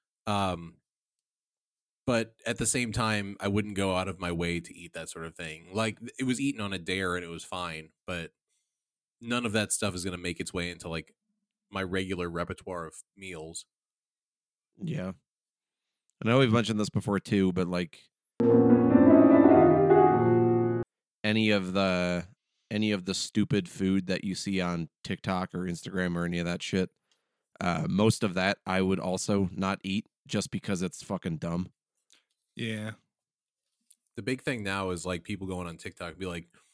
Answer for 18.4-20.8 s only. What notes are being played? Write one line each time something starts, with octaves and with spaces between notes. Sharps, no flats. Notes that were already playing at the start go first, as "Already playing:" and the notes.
Already playing: A#2 F3 A#3 C4
B3 C#4
B3 C#4
A2 F3 C4 D4
E4
C#4 D#4
D4 E4
F#4
C3 D#3 D#4 F4
F4 G4
F#4 G#4
A#2 F3